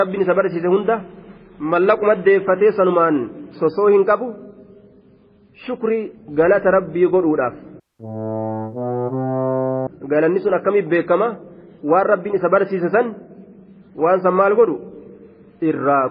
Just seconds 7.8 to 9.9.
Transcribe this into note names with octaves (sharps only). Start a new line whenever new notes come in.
A2
B2
C3